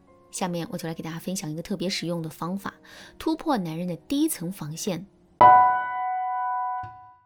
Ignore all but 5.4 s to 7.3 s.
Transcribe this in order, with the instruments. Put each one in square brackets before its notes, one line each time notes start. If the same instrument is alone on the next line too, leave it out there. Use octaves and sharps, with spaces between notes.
[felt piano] F#5 B5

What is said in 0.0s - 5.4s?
下面我就来给大家分享一个特别实用的方法，突破男人的第一层防线。